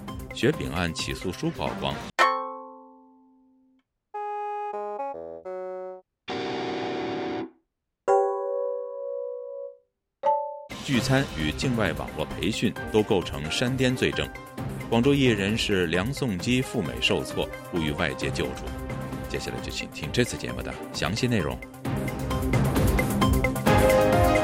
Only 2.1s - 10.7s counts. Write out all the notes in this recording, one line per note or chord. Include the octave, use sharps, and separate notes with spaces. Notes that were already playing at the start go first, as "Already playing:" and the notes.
C4 A4 E5 C#6
G#4
G#3
C#4
E2
F#3
C4 D4 E4 F#4 G4 A#4
G4 B4 C#5 G5
C#5 D5 A5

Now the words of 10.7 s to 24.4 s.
聚餐与境外网络培训都构成煽颠罪证。广州艺人是梁颂基赴美受挫，呼吁外界救助。接下来就请听这次节目的详细内容。